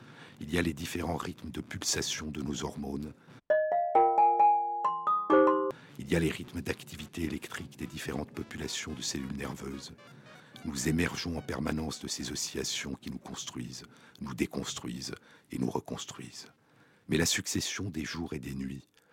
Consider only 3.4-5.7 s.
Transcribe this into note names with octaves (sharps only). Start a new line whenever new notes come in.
D#5
F5
F4 A#4 G5
G#5
G#5
C6
D#6
D#4 G4 C5 D6
C6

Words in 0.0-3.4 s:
Il y a les différents rythmes de pulsation de nos hormones,